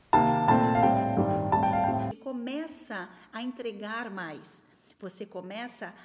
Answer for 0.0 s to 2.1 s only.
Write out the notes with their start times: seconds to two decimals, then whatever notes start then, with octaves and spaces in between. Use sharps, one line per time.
0.13 C3 D#3 A#3 A5
0.47 A#2 A3 C4 A5
0.75 F5
0.83 A2 G3 C4 G5
1.17 G2 D#3 G3 C4
1.52 A2 G3 C4 A5
1.63 G5
1.73 F5
1.84 A2 G3 C4 G5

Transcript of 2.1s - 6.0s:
e começa a entregar mais. Você começa